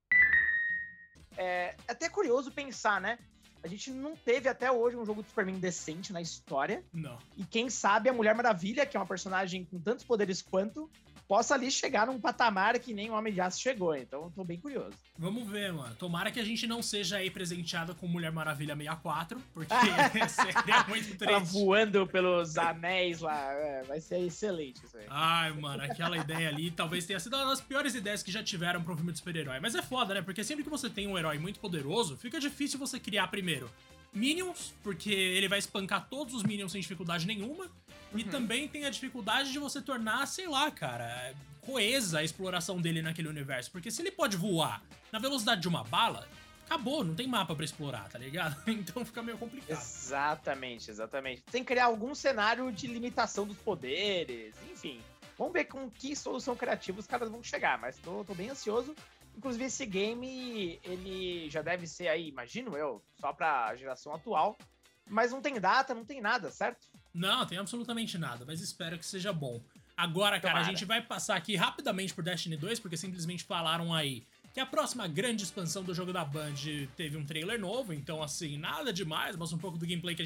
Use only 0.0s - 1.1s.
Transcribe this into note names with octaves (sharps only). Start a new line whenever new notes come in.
B6
A6
A#6